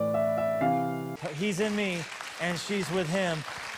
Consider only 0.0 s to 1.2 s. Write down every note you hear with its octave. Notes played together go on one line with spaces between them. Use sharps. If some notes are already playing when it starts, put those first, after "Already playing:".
Already playing: A2 E3 B4 D5
E5
E5
C3 E3 F5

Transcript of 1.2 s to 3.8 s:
He's in me and she's with him.